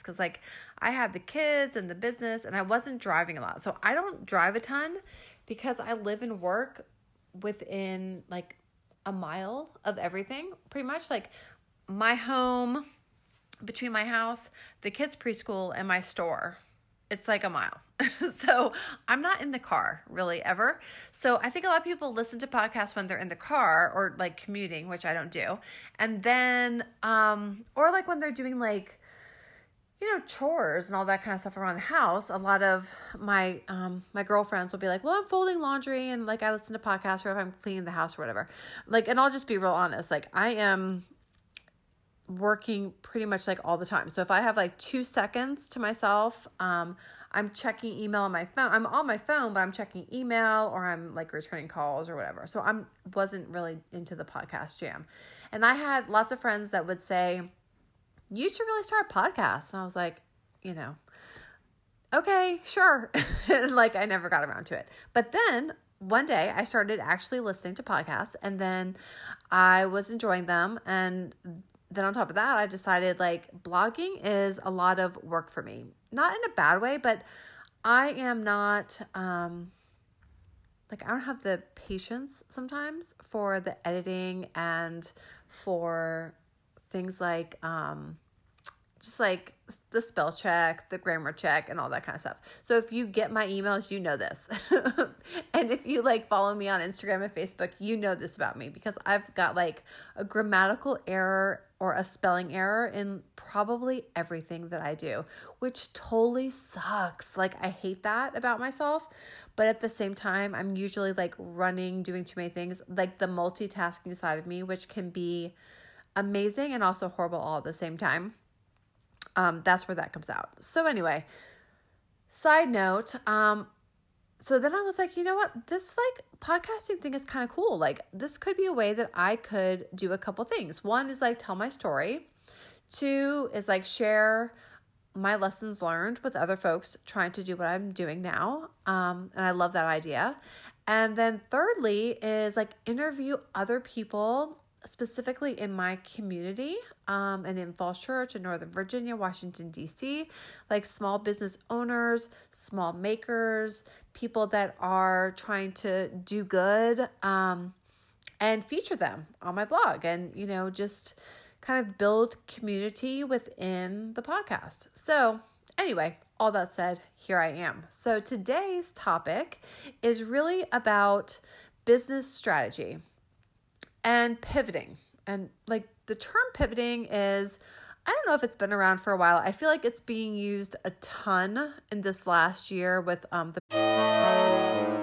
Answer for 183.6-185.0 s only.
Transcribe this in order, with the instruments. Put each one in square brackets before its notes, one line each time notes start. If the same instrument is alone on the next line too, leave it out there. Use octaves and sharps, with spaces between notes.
[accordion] A2 [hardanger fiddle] D#5
[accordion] A3
F#3
A2
G#2